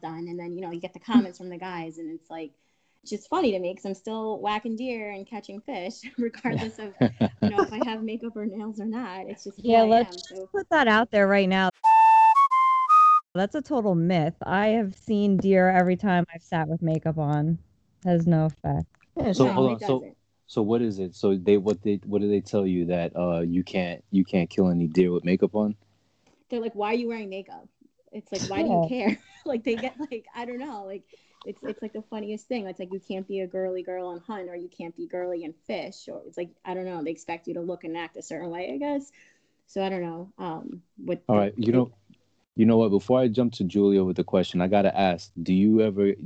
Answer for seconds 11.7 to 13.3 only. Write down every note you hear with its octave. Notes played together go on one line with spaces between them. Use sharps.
A5
C#6
C6
D#6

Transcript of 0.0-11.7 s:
done, and then you know you get the hmm. comments from the guys, and it's like it's just funny to me because I'm still whacking deer and catching fish, regardless of you know if I have makeup or nails or not. It's just yeah. Let's am, so. put that out there right now.